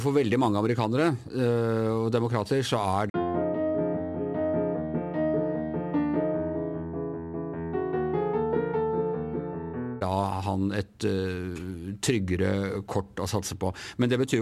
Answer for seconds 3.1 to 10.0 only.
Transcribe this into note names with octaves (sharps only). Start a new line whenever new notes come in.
F2 F4
C#3 F3 D#4
F2 D#4
C#3 F3
F2
C#3 F3
F2 D#4
C#3 F3
D#2
D3 F3
D#2 D#4
D3 F3
D#2
D3 F3
D#2 D4
D3 F3 D#4
E2
C#3 E3
E2
C#3 E3
E2
C#3 E3
E2
C#3 E3 F#4
D#2 F#4
D3 F3 G#4
D#2 A4
D3 F3 A#4
D#2 A4
D3 F3
D#2
D3 F3
E2
B2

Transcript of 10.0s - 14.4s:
da han et øh, tryggere kort å satse på. Men det betyr